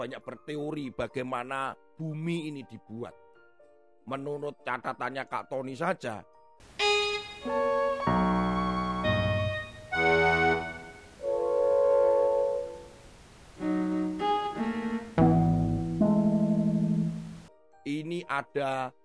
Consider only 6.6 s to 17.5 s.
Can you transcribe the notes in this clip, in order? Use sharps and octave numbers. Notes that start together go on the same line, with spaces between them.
G#4
B3 A#4 C#5 A5
B1 A#5 C#6
C2 G2 A#2 D#5
E2 F#5
F4 A4 B4 C#5
F#3 D#4
G#4
A3 A#3
G#1 E3 B3
G#3 A3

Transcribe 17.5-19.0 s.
ini ada